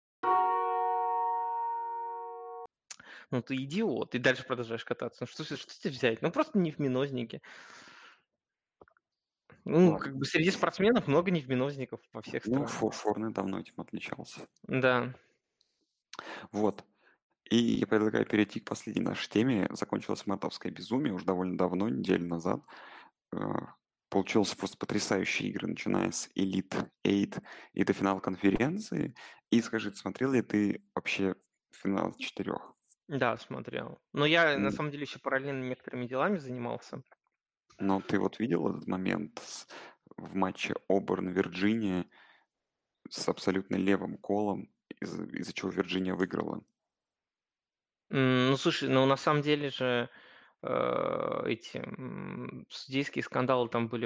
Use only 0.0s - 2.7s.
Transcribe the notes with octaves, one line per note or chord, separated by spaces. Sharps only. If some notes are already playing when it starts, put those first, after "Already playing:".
F#4 A#4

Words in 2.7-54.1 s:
ну ты идиот, и дальше продолжаешь кататься. Ну что, что тебе взять? Ну просто не в минознике. Ну, как бы среди спортсменов много невминозников во всех ну, странах. Ну, Форне давно этим отличался. Да. Вот. И я предлагаю перейти к последней нашей теме. Закончилось матовское безумие уже довольно давно, неделю назад. Э, Получилось просто потрясающие игры, начиная с Elite 8 и до финала конференции. И скажи, смотрел ли ты вообще финал четырех? Да, смотрел. Но я, mm. на самом деле, еще параллельно некоторыми делами занимался. Но ты вот видел этот момент в матче Оберн-Вирджиния с абсолютно левым колом, из- из-за чего Вирджиния выиграла? Ну, слушай, ну, на самом деле же Э, эти судейские скандалы там были